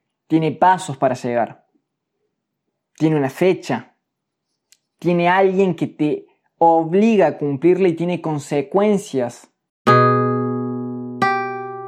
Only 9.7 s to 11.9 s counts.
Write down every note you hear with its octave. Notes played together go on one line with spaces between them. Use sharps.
B2 G#4
G4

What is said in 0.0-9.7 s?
tiene pasos para llegar, tiene una fecha, tiene alguien que te obliga a cumplirla y tiene consecuencias